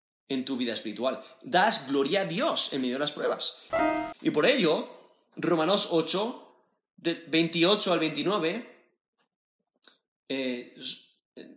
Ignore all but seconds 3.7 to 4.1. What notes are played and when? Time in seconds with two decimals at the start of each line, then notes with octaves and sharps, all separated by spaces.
3.73 E5
3.76 F5
3.79 D#4